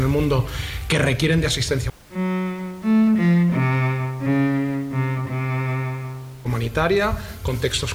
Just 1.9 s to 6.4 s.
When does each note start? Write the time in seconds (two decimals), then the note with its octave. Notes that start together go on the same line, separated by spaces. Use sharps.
2.13 F#3
2.83 A3
3.17 F3
3.53 C3
4.22 C#3
4.92 C3
5.28 C3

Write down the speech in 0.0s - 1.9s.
el mundo que requieren de asistencia